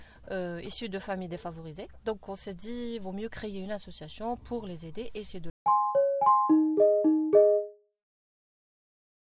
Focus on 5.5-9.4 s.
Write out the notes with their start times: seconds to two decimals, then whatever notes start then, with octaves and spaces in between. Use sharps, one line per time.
5.66 G#5 C6
5.95 C#5
6.21 G#5 C6
6.49 D#4
6.77 G#4 D#5
7.04 D#4
7.33 G#4 D#5